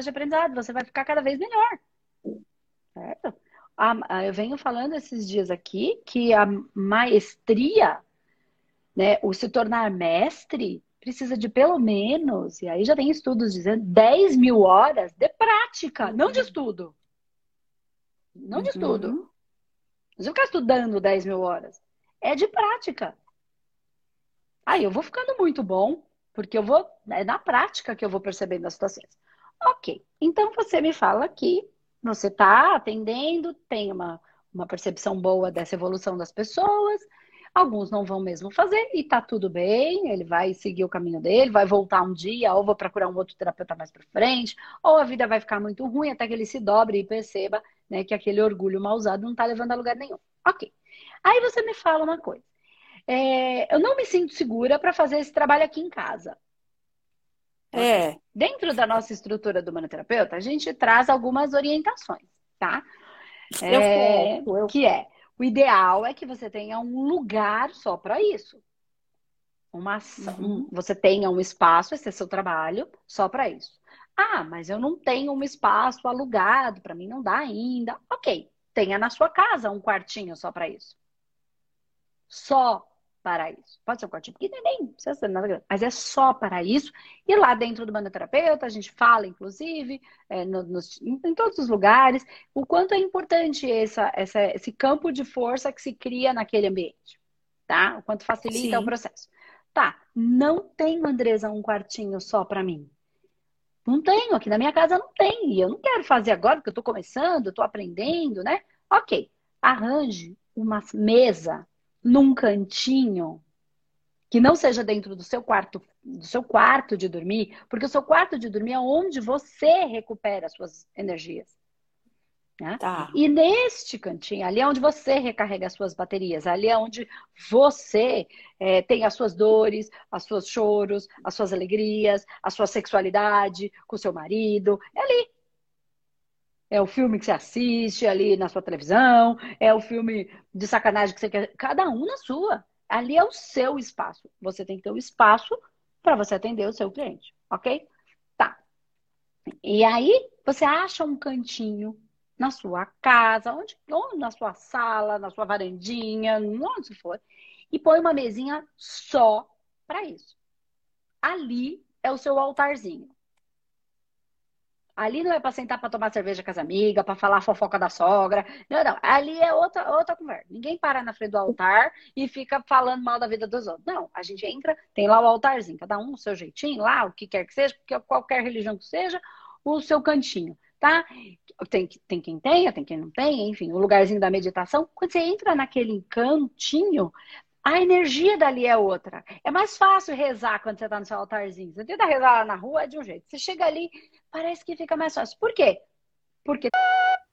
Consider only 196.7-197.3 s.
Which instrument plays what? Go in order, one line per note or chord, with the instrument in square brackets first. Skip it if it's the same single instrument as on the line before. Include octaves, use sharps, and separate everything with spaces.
[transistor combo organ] F#5